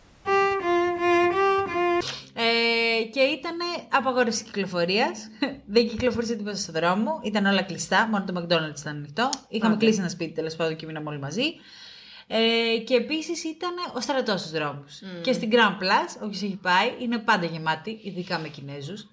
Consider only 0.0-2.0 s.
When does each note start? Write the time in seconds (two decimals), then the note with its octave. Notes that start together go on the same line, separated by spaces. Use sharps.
0.27 G4
0.63 F4
0.99 F4
1.34 G4
1.69 F4